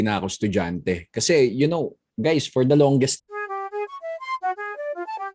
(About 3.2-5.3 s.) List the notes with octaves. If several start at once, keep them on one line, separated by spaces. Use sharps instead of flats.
G#4
G4
G#4
C#6
E5
C6
F#4
G#4
D5
F4
A5
G4